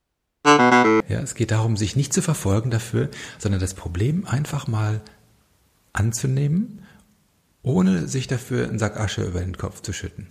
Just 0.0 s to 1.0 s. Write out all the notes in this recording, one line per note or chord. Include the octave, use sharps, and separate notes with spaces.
D3
B2
B2
A2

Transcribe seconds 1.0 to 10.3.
Ja, es geht darum, sich nicht zu verfolgen dafür, sondern das Problem einfach mal anzunehmen, ohne sich dafür einen Sack Asche über den Kopf zu schütten.